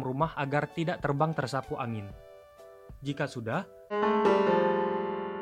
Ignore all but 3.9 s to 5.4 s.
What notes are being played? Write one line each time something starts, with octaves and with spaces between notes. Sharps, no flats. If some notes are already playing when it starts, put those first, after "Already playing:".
Already playing: G#3
A3
G3
F3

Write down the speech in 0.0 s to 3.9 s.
rumah agar tidak terbang tersapu angin. Jika sudah,